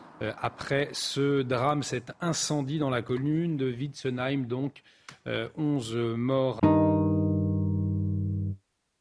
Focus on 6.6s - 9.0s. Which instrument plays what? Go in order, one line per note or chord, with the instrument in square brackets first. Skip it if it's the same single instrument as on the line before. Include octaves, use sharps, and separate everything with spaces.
[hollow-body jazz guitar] G2 D#3 D#4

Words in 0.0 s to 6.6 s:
euh, après ce drame, cet incendie dans la commune de Witzenheim. Donc, 11 euh, morts